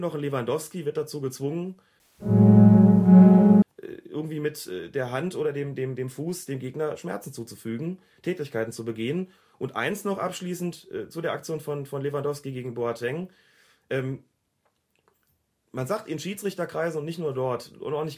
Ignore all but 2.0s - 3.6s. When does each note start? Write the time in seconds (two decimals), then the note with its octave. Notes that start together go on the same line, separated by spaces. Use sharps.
2.22 A2 F#3 G#3
3.04 A2 F#3 G#3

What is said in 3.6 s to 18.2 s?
äh, irgendwie mit äh, der Hand oder dem, dem, dem Fuß dem Gegner Schmerzen zuzufügen, Tätigkeiten zu begehen. Und eins noch abschließend äh, zu der Aktion von, von Lewandowski gegen Boateng. Ähm, man sagt in Schiedsrichterkreisen und nicht nur dort und auch nicht